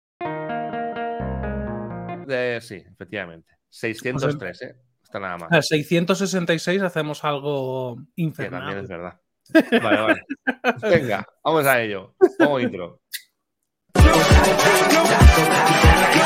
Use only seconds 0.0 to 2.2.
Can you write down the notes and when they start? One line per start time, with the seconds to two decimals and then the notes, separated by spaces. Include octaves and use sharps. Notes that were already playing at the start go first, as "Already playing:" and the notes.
0.21 F4
0.25 D#3 D#4
0.49 A#3
0.73 A#3
0.96 A#3
1.20 C2
1.43 G#3
1.67 A#2
1.90 F3
2.09 F4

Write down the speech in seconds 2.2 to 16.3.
de- sí, efectivamente. 603, ¿eh? Está nada más. A 666 hacemos algo Que también infernal. es verdad. Vale, vale. Venga, vamos a ello. Como intro.